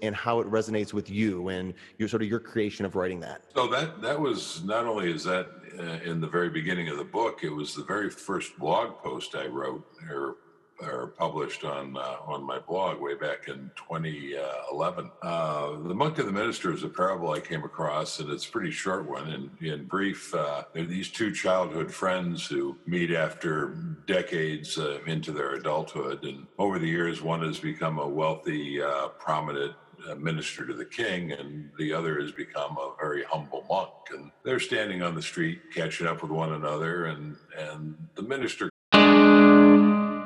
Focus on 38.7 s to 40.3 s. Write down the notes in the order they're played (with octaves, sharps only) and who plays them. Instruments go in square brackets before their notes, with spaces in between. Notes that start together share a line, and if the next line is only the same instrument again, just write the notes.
[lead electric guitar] G#3 D4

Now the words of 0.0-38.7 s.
and how it resonates with you and your sort of your creation of writing that. So that that was not only is that uh, in the very beginning of the book, it was the very first blog post I wrote or or published on uh, on my blog way back in 2011. Uh, the Monk and the Minister is a parable I came across, and it's a pretty short one. And in brief, uh, these two childhood friends who meet after decades uh, into their adulthood, and over the years, one has become a wealthy, uh, prominent uh, minister to the king, and the other has become a very humble monk. And they're standing on the street, catching up with one another, and and the minister